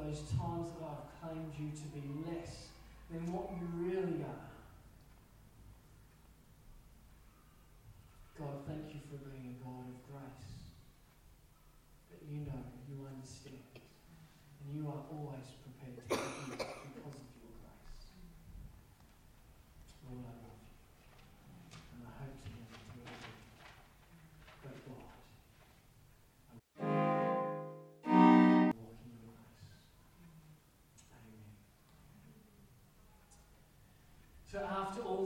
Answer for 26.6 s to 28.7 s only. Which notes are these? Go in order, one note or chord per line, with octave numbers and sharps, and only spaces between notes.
D#3 G#3 C4 F4
F#3 B3 D#4 G4